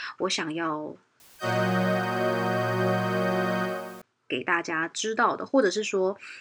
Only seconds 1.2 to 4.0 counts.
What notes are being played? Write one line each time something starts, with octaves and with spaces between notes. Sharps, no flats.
A#2 F#3 F#4 D#5 G6